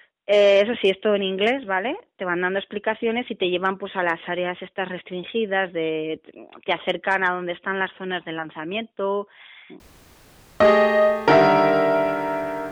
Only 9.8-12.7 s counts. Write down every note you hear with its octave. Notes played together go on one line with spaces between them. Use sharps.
A3 G4 G#4 D#5
D3 D#3 G3 A#4 E5